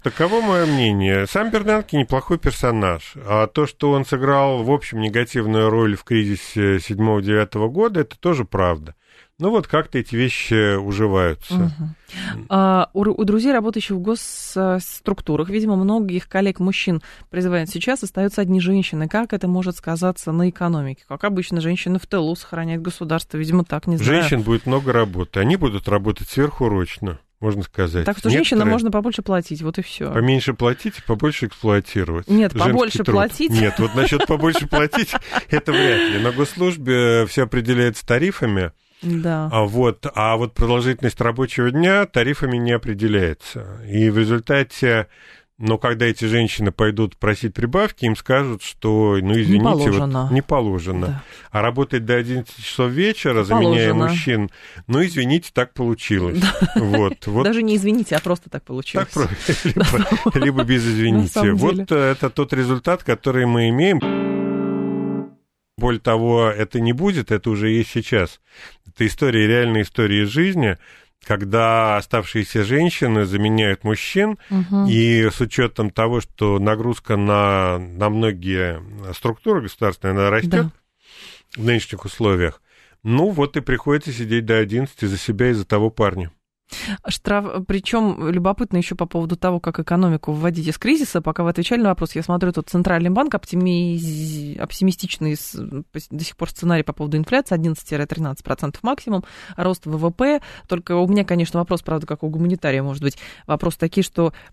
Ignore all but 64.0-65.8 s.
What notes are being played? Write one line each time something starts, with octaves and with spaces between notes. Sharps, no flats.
C#3 G3 A3